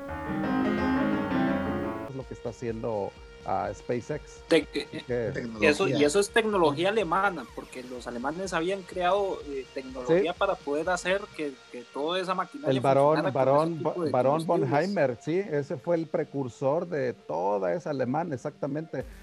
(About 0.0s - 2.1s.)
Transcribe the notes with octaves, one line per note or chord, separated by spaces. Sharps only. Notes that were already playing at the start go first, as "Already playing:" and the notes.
Already playing: C#4
D#2
D#3 G3
G#2 C4
F3 G#3
D#2 C4
D#3 G#3 C#4
G2 C#4
E3 G3 C4
F2 C#4
D3 F3 G#3
A2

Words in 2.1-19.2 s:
Es lo que está haciendo a SpaceX. eso, y eso es tecnología alemana, porque los alemanes habían creado eh, tecnología para poder hacer que, que, toda esa maquinaria. El barón, barón, barón Bonheimer, sí, ese fue el precursor de toda esa alemana, exactamente.